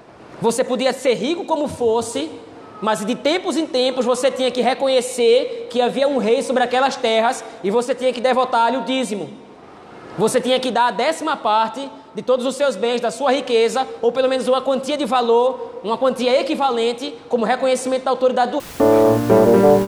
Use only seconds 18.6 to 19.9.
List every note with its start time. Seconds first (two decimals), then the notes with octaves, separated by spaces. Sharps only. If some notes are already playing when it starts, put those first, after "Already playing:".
18.79 A2 D4
19.04 A#2
19.30 A2 G3
19.46 A#2
19.54 G3
19.63 D3